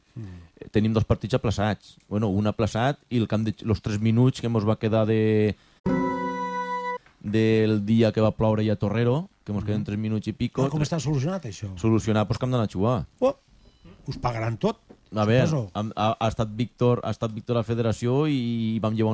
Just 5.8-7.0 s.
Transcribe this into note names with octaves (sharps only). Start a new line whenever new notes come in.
F#3 C4 B4 B5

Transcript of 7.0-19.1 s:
del dia que va ploure ja a Torrero, que ens queden 3 minuts i pico. Ah, com està solucionat, això? Solucionar, doncs que hem d'anar a jugar. Oh, us pagaran tot? A veure, ha, ha, estat Víctor, ha estat Víctor a la federació i vam llevar